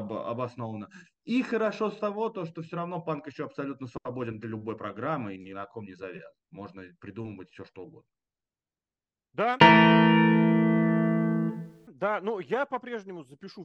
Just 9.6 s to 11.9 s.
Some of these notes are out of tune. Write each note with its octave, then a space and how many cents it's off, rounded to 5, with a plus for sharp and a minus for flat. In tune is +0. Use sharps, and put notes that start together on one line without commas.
E3 +0 A3 +0 A#4 +0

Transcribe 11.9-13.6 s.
да, ну я по-прежнему запишу